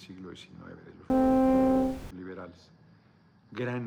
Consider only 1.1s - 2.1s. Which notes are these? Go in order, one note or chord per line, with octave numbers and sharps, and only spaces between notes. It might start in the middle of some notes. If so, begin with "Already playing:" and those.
Already playing: D#2 A3 C4
F#2 D3 G3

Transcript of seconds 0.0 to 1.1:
siglo XIX, de los